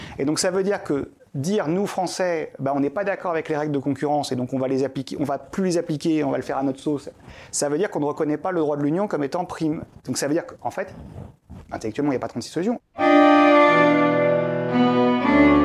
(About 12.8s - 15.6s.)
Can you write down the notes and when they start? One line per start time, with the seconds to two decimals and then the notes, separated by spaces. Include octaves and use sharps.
12.99 D4 F4 D5 D#5 G5
13.67 B2 E3
14.73 B3
15.23 D2 A3 C#4 D4